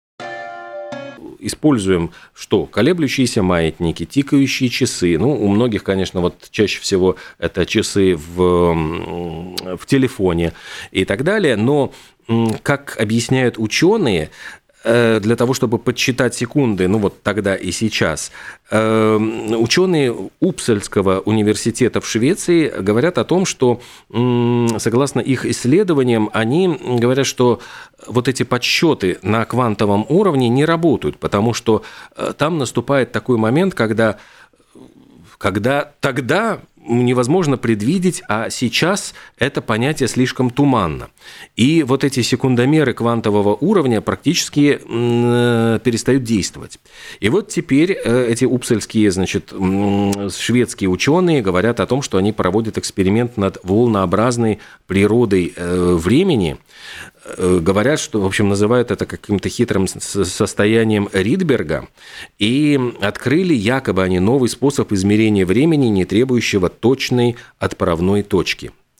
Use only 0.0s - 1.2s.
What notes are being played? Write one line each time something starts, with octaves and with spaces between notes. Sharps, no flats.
F4 D5 G5
C#4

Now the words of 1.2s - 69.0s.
используем что? Колеблющиеся маятники, тикающие часы. Ну, у многих, конечно, вот чаще всего это часы в, в телефоне и так далее. Но как объясняют ученые, для того, чтобы подсчитать секунды, ну вот тогда и сейчас, э, ученые Упсальского университета в Швеции говорят о том, что, согласно их исследованиям, они говорят, что вот эти подсчеты на квантовом уровне не работают, потому что э, там наступает такой момент, когда когда тогда невозможно предвидеть, а сейчас это понятие слишком туманно. И вот эти секундомеры квантового уровня практически перестают действовать. И вот теперь э, эти упсельские, значит, шведские ученые говорят о том, что они проводят эксперимент над волнообразной природой э, времени, говорят, что, в общем, называют это каким-то хитрым состоянием Ридберга, и открыли якобы они новый способ измерения времени, не требующего точной отправной точки–